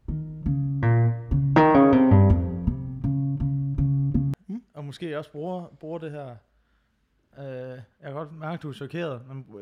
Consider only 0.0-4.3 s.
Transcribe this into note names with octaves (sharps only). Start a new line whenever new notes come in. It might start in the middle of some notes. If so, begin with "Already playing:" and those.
D#3
C#3
A#2
C#3
D#3
C#3
C3
G2
F2
C3
C#3
C#3
C#3
C#3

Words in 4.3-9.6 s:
Mm. og måske også bruger, bruger det her... Uh, jeg kan godt mærke, at du er chokeret, men